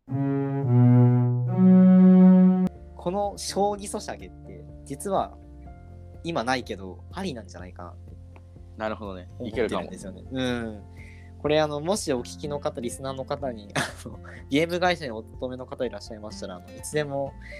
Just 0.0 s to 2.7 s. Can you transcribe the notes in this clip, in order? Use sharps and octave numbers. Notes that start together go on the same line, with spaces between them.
C#3
B2
F#3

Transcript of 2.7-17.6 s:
この将棋ソシャゲって実は今ないけどありなんじゃないかなってなるほどね。いけるかもで。すよね。うん。これあのもしお聞きの方リスナーの方にあの ゲーム会社にお勤めの方いらっしゃいましたらあのいつでも